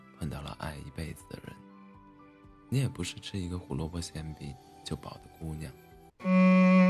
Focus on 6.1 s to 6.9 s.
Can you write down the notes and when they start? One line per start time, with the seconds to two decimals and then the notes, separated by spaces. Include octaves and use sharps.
6.24 F#3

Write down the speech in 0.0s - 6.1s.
碰到了爱一辈子的人，你也不是吃一个胡萝卜馅饼就饱的姑娘，